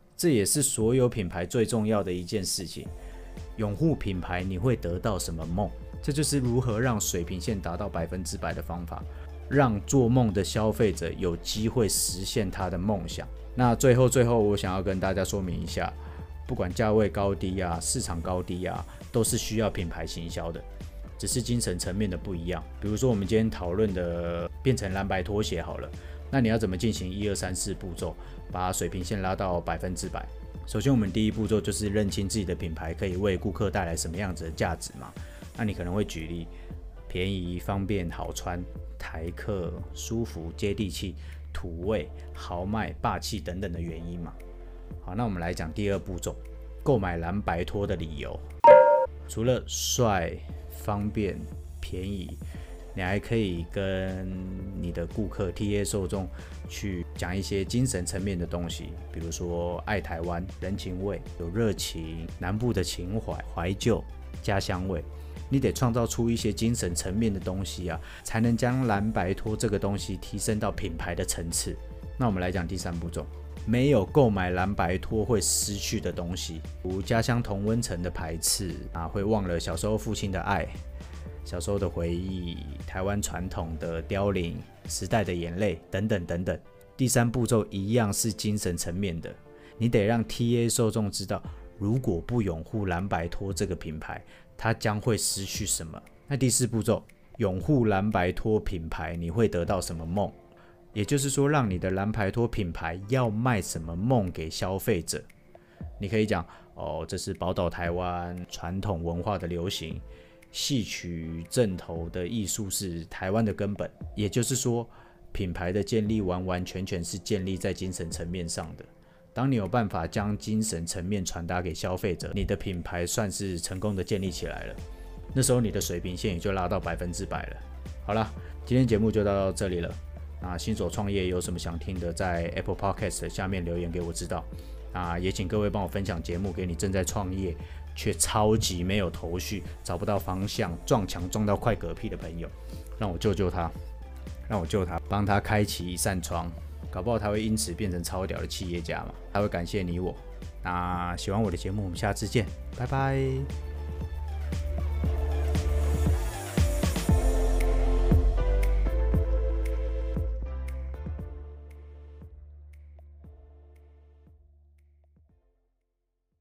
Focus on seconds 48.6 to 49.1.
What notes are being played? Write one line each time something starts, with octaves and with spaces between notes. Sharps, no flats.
C5 D5 A#5